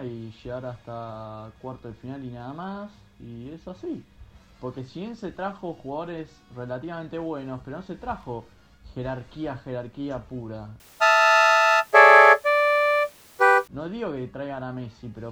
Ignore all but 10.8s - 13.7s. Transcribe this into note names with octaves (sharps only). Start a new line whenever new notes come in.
E5 A5 D#6 F6
G#4 A4 C#5 D5 E5
D5
G4 B4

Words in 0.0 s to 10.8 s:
y llegar hasta cuarto de final y nada más, y es así. Porque si bien se trajo jugadores relativamente buenos, pero no se trajo jerarquía, jerarquía pura.